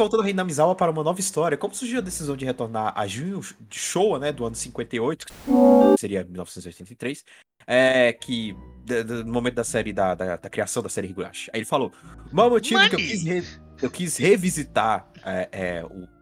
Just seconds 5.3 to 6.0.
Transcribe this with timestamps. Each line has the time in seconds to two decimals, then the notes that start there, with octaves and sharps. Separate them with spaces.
5.48 A3 B3 C#4
5.81 D4 G4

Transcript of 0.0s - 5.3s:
voltando a Reina Misawa para uma nova história. Como surgiu a decisão de retornar a junho de Showa, né, do ano 58, que